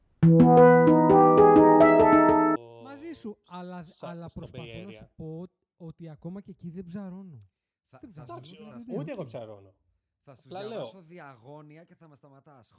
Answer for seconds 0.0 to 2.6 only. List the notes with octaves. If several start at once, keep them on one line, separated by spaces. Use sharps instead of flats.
E3
B3
B4
D#4
G4
G#4
D#4
E5
A4
D#4
A4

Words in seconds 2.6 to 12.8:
Μαζί σου, αλλά, σα- αλλά στο προσπαθώ Bay να Area. σου πω ότι ακόμα και εκεί δεν ψαρώνω. Θα, Δεν θα, ξέρω. στους- Εντάξει, θα, Ναι, ούτε οκ. εγώ ψαρώνω. θα στους Απλά λέω. διαβάσω διαγώνια και θα με σταματάς.